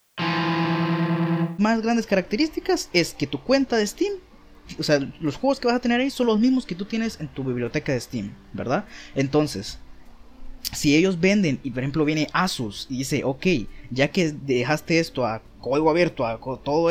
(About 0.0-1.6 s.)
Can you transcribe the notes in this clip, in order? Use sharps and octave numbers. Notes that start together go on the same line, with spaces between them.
E3 F3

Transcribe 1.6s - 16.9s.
más grandes características es que tu cuenta de Steam, o sea, los juegos que vas a tener ahí son los mismos que tú tienes en tu biblioteca de Steam, ¿verdad? Entonces, si ellos venden y por ejemplo viene Asus y dice, ok, ya que dejaste esto a código abierto, a todo